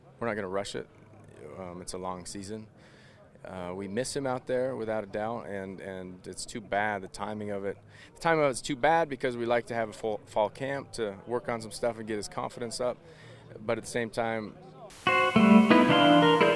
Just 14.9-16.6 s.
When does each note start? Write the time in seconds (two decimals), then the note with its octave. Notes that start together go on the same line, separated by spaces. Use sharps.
15.07 F#4 C5
15.36 G3 A3
15.70 B3 D#4 E4 B4
15.89 E3 D4 F5 C6
16.22 A#4
16.41 E4 G#4 A#4 D5 G6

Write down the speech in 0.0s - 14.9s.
we're not going to rush it. Um, it's a long season. Uh, we miss him out there without a doubt, and, and it's too bad the timing of it. The timing of it's too bad because we like to have a full, fall camp to work on some stuff and get his confidence up. But at the same time,